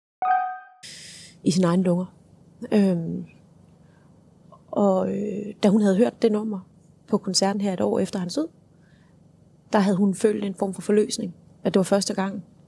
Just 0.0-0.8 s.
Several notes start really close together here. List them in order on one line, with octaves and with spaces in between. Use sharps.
F#5 D#6 G5 G6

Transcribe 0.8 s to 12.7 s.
i sine egne lunger. Øhm, og øh, da hun havde hørt det nummer på koncerten her et år efter hans død, der havde hun følt en form for forløsning. At det var første gang